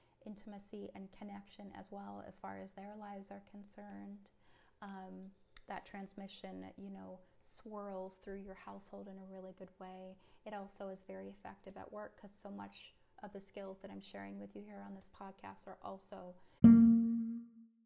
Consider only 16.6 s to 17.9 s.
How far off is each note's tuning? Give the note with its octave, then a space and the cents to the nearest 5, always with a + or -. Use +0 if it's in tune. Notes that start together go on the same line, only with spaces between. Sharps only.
A#3 -25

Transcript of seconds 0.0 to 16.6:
intimacy and connection as well as far as their lives are concerned um, that transmission, you know, swirls through your household in a really good way. It also is very effective at work because so much of the skills that I'm sharing with you here on this podcast are also